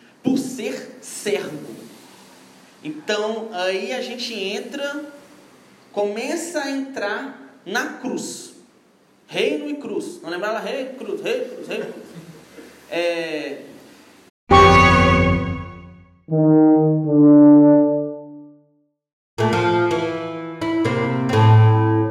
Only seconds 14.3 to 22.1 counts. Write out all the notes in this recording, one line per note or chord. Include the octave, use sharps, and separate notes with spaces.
G1 F2 B3 G4 C#5 C#6
D#3
D3 D4
A#2 A3
F3
E3
E4
C3 A#3 C4
A2 C4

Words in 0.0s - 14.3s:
por ser servo. Então, aí a gente entra, começa a entrar na cruz. Reino e cruz. Não lembrava? Rei, cruz, rei, cruz, rei. É,